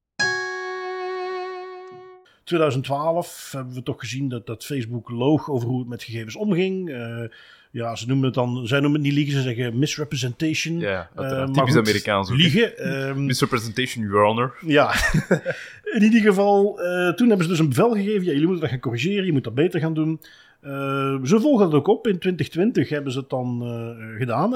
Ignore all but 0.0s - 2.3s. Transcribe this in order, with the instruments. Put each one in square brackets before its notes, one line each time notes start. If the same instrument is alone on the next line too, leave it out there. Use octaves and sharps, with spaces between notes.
[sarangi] F#4 [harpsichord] G#5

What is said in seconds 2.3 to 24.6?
2012 hebben we toch gezien dat, dat Facebook loog over hoe het met gegevens omging. Eh, ja, ze noemen het dan, zij noemen het niet liegen, ze zeggen misrepresentation. Ja, Eh, maar typisch goed, Amerikaans ook. Liegen. ehm, Misrepresentation, Your Honor. ja, in ieder geval, eh, toen hebben ze dus een bevel gegeven. Ja, jullie moeten dat gaan corrigeren, je moet dat beter gaan doen. Eh, ze volgen dat ook op. In 2020 hebben ze het dan eh, gedaan.